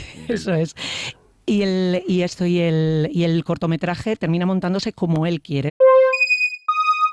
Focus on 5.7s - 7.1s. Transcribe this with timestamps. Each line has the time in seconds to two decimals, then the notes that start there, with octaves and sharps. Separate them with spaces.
5.80 C5
6.13 D#7
6.68 D#6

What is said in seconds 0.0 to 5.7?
eso es. Y, el, y esto y el, y el cortometraje termina montándose como él quiere.